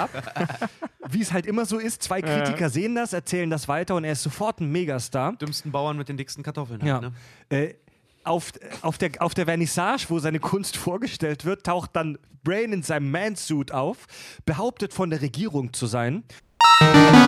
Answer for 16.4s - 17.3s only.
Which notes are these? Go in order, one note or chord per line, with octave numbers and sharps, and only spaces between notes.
A#5 E6
D#3
D#3 D4
B3 C#4